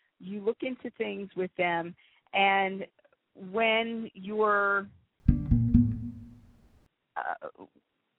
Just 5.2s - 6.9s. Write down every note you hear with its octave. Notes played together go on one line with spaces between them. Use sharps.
D3
A#2
A2